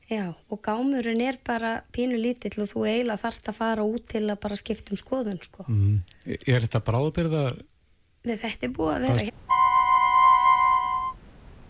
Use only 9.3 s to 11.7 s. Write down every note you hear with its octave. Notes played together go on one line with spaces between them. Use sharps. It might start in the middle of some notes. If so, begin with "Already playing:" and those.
F#5 B5 C6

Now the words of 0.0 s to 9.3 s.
Já, og gámurinn er bara pínu lítill og þú eiginlega þarfst að fara út til að bara skipta um skoðun, sko. Mm. Er þetta bráðbyrða? Þetta er búið að vera aðstæðan.